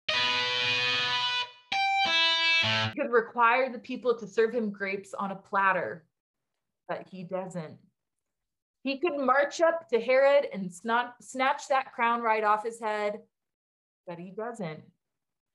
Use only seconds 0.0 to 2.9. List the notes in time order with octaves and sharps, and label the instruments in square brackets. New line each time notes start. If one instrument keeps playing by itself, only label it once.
[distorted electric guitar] B4 D#5
G5
E4
A2